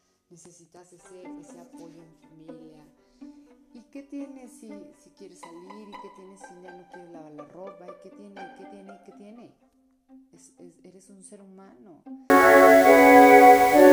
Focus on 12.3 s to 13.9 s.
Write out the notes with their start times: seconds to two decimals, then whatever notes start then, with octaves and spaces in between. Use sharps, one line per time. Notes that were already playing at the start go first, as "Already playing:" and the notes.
Already playing: C#4 F#4 A4 C#5
12.40 E5
12.84 C#4 G#4 B4 F#5
13.72 D4 F#4 C#5 D5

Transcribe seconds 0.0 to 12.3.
necesitas ese, ese apoyo en familia. ¿Y qué tienes si, si quieres salir? ¿Y qué tienes si ya no quieres lavar la ropa? ¿Y qué tiene? ¿Y qué tiene? ¿Y qué tiene? Es, eres un ser humano.